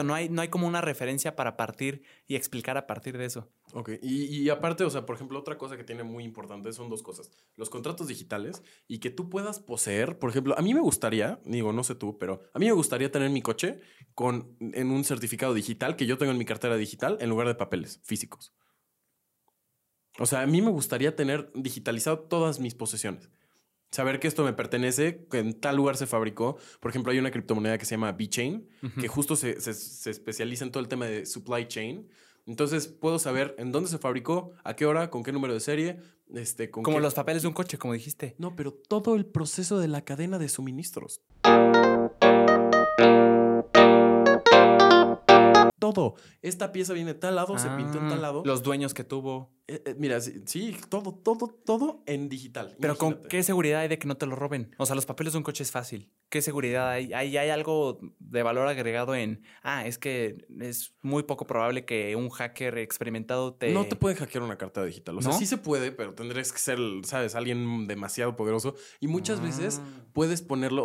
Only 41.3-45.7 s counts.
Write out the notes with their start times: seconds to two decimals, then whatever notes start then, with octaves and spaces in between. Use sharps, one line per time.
41.44 A#2 G3 A#3 G#4
41.74 A#4
41.83 C5
42.22 A#2 G3 A#3 C#5
42.48 D#5
42.73 D#5
42.98 A#2 G3 A#3
43.75 A#2 G3 A#3 D#5
44.26 C#5
44.46 A#4
44.51 A#2 G3 A#3 C5
44.80 G4
44.91 F4
45.29 A#2 G3 A#3 G4
45.55 G#4